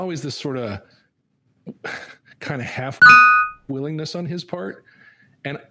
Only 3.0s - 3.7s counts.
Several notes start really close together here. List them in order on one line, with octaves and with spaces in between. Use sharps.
F#6 D#6 D#7